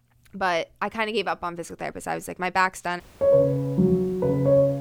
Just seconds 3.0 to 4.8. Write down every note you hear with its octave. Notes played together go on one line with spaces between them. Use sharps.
C#5
C#3 B4
F#3
C#3 B4
C#5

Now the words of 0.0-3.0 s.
But I kind of gave up on physical therapists. I was like, my back's done.